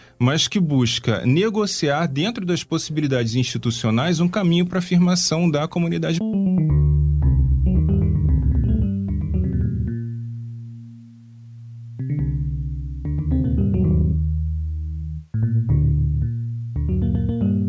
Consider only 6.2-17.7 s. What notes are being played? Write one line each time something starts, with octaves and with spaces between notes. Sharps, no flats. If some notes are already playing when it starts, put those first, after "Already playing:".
A3
G3
F#3
D#3
D2 D3
C2 C3
F#3
D#2 D#3
G2 G3
D#2 D#3
D2 D3
C2 C3
A2
C3
A#2
G3
A2 A3
G2 G3
D2 D3
D#2 D#3
F#2 F#3
C3
A#2
A2
A#2
C3
D3
C2 C3
D2 D3
D#2 D#3
C3 C4
A#2 A#3
G2 G3
F#3
D#2 D#3
A2
A#2
D2 D3
A#2
D2 D3
F#2 F#3
A#2 A#3
A#2 A#3
A#2 A#3
G2 G3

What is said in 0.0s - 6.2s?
mas que busca negociar dentro das possibilidades institucionais um caminho para a afirmação da comunidade